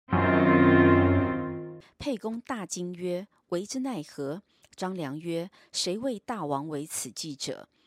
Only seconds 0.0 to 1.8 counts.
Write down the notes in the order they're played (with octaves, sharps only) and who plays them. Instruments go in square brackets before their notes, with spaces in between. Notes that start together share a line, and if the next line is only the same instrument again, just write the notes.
[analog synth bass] F#2 [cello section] D#3 C4 F4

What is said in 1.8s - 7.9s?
沛公大惊曰：“为之奈何？”张良曰：“谁为大王为此计者？”